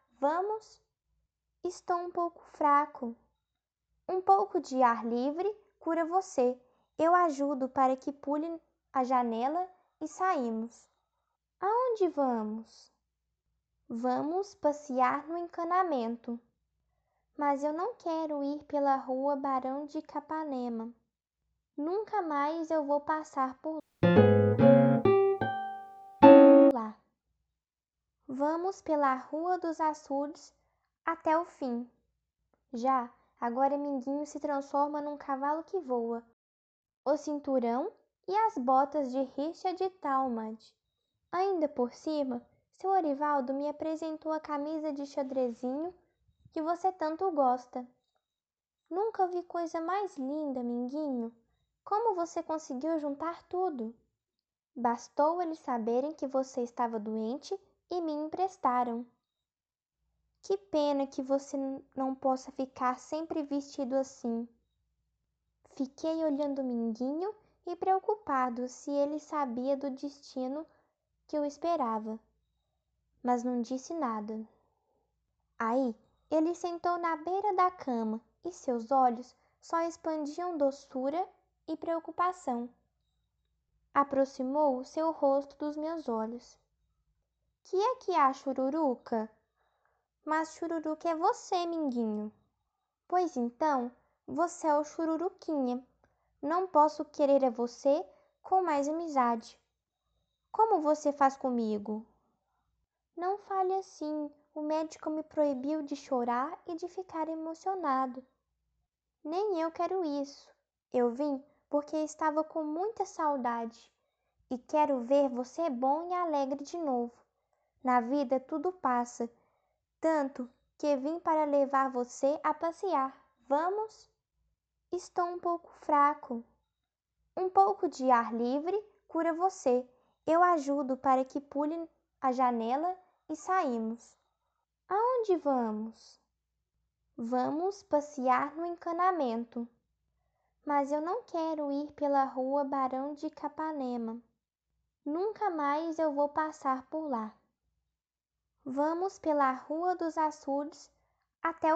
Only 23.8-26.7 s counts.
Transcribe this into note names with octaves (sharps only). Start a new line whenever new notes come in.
F3
G#2 B3 G#4 F#5
C#3 A#3 C4 C#4
G4
G5
C4 C#4 D#4 E4 F#5 A5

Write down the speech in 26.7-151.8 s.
lá. Vamos pela Rua dos Açudes até o fim. Já, agora Minguinho se transforma num cavalo que voa. O cinturão e as botas de Richard Talmadge. Ainda por cima, seu Orivaldo me apresentou a camisa de xadrezinho que você tanto gosta. Nunca vi coisa mais linda, Minguinho. Como você conseguiu juntar tudo? Bastou eles saberem que você estava doente e me emprestaram. Que pena que você não possa ficar sempre vestido assim. Fiquei olhando Minguinho e preocupado se ele sabia do destino que eu esperava, mas não disse nada. Aí ele sentou na beira da cama e seus olhos só expandiam doçura e preocupação. Aproximou seu rosto dos meus olhos. Que é que há, Chururuca? Mas Chururuca é você, Minguinho. Pois então, você é o Chururuquinha. Não posso querer a você com mais amizade. Como você faz comigo? Não fale assim. O médico me proibiu de chorar e de ficar emocionado. Nem eu quero isso. Eu vim porque estava com muita saudade e quero ver você bom e alegre de novo. Na vida tudo passa, tanto que vim para levar você a passear. Vamos? Estou um pouco fraco. Um pouco de ar livre cura você. Eu ajudo para que pule a janela e saímos. Aonde vamos? Vamos passear no encanamento. Mas eu não quero ir pela rua Barão de Capanema. Nunca mais eu vou passar por lá. Vamos pela Rua dos Açudes até